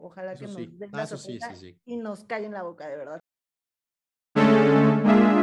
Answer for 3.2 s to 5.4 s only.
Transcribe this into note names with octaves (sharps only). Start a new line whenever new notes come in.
D3 G#3 A3 C#4 A4
G#3 A#3 D4 F4 G#4 E5